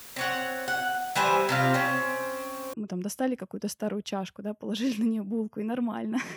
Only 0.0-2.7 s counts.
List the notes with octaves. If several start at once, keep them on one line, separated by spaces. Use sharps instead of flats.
C4 C#5 F#5
F#5
E3 G3 C5 G#5
C3 C4 F4
C4 C#4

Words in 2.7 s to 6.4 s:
Мы там достали какую-то старую чашку, да, положили на нее булку и нормально.